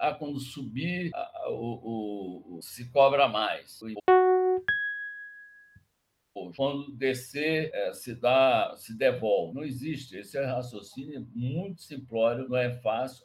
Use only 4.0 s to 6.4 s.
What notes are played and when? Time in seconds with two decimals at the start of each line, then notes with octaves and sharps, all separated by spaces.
4.08 F#4
4.68 G#6